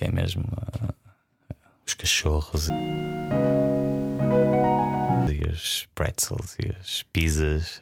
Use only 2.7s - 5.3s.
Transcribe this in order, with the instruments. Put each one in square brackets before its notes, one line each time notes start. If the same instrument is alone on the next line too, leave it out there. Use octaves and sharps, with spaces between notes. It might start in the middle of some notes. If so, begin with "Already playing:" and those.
Already playing: [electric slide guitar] D#3 F#3 A#3 D#4 F#4 [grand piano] F5
[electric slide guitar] C#3 G#3 C#4 F#4 B4 [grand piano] D#5
[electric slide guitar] C#3 G#3 B3 D#4 F#4 [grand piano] D#5
[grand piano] B4
B4
F#5
A#5
G#5
F#5
[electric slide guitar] B2 F#3 C#4 F4 [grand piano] G#5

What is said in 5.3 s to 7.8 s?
e as pretzels e as pizzas.